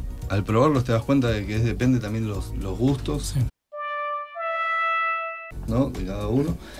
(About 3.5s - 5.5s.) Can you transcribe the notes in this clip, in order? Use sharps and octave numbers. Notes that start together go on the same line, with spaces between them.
D5
E5